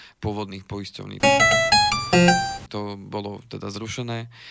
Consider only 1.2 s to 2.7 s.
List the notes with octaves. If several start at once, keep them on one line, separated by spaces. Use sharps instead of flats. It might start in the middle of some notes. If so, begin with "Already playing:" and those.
C#4
E5
E5
G#5
D6
F3
G5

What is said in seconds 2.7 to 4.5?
To bolo teda zrušené